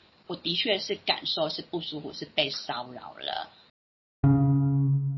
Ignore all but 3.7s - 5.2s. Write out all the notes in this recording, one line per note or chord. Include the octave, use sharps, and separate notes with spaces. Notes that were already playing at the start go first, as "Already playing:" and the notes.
C#3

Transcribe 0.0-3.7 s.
我的确是感受是不舒服，是被骚扰了。